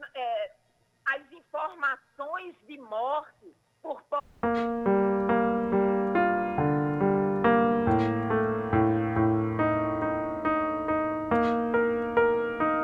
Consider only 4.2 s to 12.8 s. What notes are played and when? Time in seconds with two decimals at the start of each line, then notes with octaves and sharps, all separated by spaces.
4.43 A#3
4.86 G3
5.29 A#3
5.72 G3
6.15 F4
6.58 D3
7.01 G3
7.44 A#3
7.87 A2
8.30 A3
8.73 A2
9.16 A2
9.59 D#4
10.02 D#4
10.45 D#4
10.88 D#4
11.31 A#3
11.74 A#4
12.17 A#4
12.60 D#4